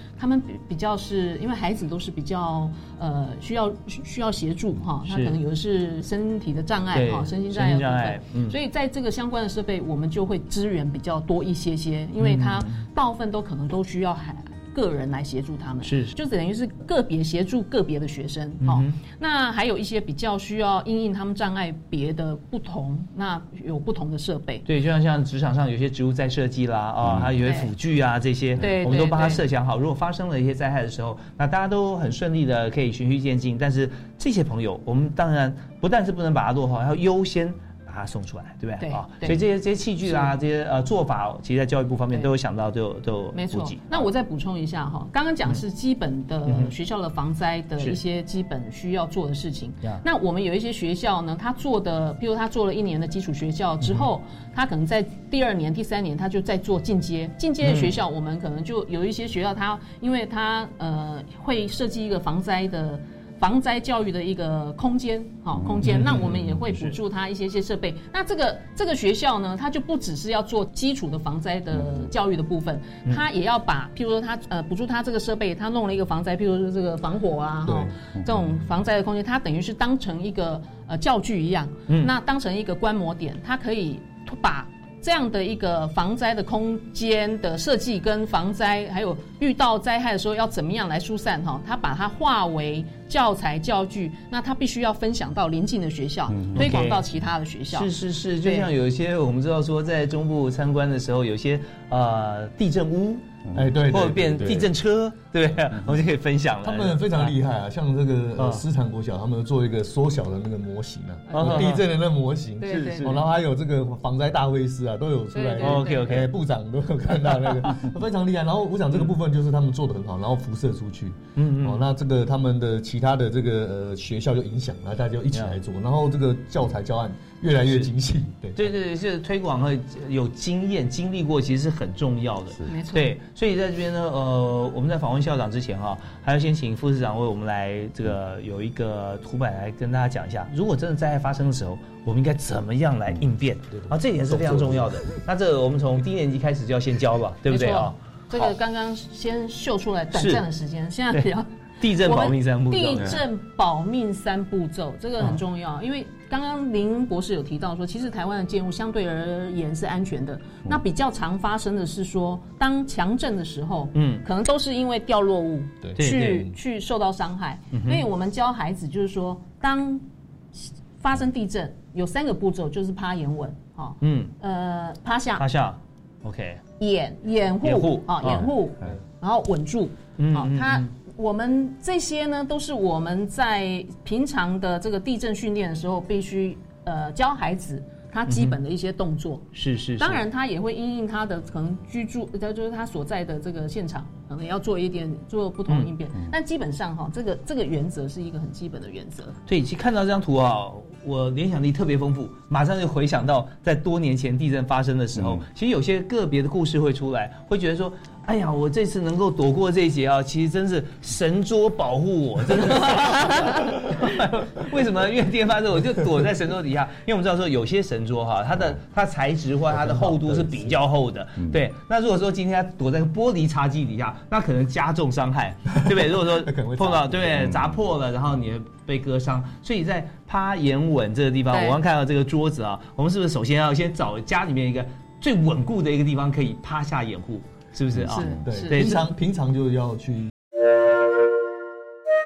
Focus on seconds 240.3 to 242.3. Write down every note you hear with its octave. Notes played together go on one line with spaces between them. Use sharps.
F4 A#4 D5
D#5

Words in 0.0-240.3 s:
他们比比较是因为孩子都是比较呃需要需需要协助哈，他是可能有的是身体的障碍对。哈，身心障碍。的部分，嗯。所以在这个相关的设备，我们就会资源比较多一些些，因为它嗯。大部分都可能都需要孩个人来协助他们，是就等于是个别协助个别的学生哦。嗯哼那还有一些比较需要因应他们障碍别的不同，那有不同的设备。对，就像像职场上有些植物在设计啦，啊，还有一些辅具啊这些，对我们都帮他对设想好。如果发生了一些灾害的时候，那大家都很顺利的可以循序渐进。但是这些朋友，我们当然不但是不能把它落后，还要优先。把它送出来，对不对？对啊，对所以这些这些器具啊，是这些呃做法，其实在教育部方面都有想到，都有都有没错。，那我再补充一下哈，刚刚讲是基本的嗯学校的防灾的一些基本需要做的事情呀。那我们有一些学校呢，他做的，譬如他做了一年的基础学校之后，嗯他可能在第二年、第三年，他就在做进阶。进阶的学校，我们可能就有一些学校，他因为他呃会设计一个防灾的。防灾教育的一个空间，好、空间。那我们也会补助他一些些设备。那这个这个学校呢，它就不只是要做基础的防灾的教育的部分，嗯它也要把，譬如说他呃补助他这个设备，他弄了一个防灾，譬如说这个防火啊，哈、这种防灾的空间，它等于是当成一个呃教具一样，嗯那当成一个观摩点，它可以把。这样的一个防灾的空间的设计，跟防灾还有遇到灾害的时候要怎么样来疏散哈，他把它化为教材教具，那他必须要分享到邻近的学校，推广到其他的学校。是是是，就像有一些我们知道说，在中部参观的时候，有些呃地震屋，哎对对或者变地震车，对不对？我们就可以分享了。他们非常厉害啊，像这个思禅国小，他们做一个缩小的那个模型啊，地震的那模型，对对对。哦然后还有这个防灾大卫师啊，都有出来。对对对 OK，OK 哎部长都有看到那个，非常厉害。然后我想这个部分就是他们做的很好，然后辐射出去，嗯嗯。哦，那这个他们的其他的这个呃学校就影响，然后大家就一起来做，然后这个教材教案越来越精细，对。对对对，就是推广和有经验、经历过，其实是很重要的。没错。对，所以在这边呢，呃，我们在访问校长之前哈、还要先请副市长为我们来这个有一个图板来跟大家讲一下，如果真的灾害发生的时候，我们应该怎么样来应变？啊，这一点是非常重要的。那这个我们从低年级开始就要先教了，对不对啊？这个刚刚先秀出来短暂的时间，现在比较地震保命三步骤。地震保命三步骤，这个很重要，因为刚刚林博士有提到说，其实台湾的建物相对而言是安全的。那比较常发生的是说，当强震的时候，嗯。可能都是因为掉落物去去受到伤害。所以我们教孩子就是说，当发生地震有三个步骤，就是趴眼稳，哈，嗯，呃，趴下，趴下，OK，掩掩护。啊，嗯。掩护，然后稳住。好，嗯嗯它嗯我们这些呢，都是我们在平常的这个地震训练的时候，必须呃教孩子他基本的一些动作。是是是，当然，他也会因应他的可能居住，呃，就是他所在的这个现场，可能要做一点做不同的应变。但基本上哈，这个这个原则是一个很基本的原则。对，其实看到这张图啊，我联想力特别丰富，马上就回想到在多年前地震发生的时候，其实有些个别的故事会出来，会觉得说，哎呀，我这次能够躲过这一劫啊，其实真是神桌保护我，真的是。为什么？因为地震发生，我就躲在神桌底下，因为我们知道说有些神桌哈，它的它材质或它的厚度是比较厚的，对。那如果说今天它躲在玻璃茶几底下，那可能加重伤害，对不对？如果说碰到对不对砸破了，然后你被割伤，所以在趴眼稳这个地方，我刚看到这个桌子啊，我们是不是首先要先找家里面一个最稳固的一个地方可以趴下掩护，是不是？啊？对，对平常平常就要去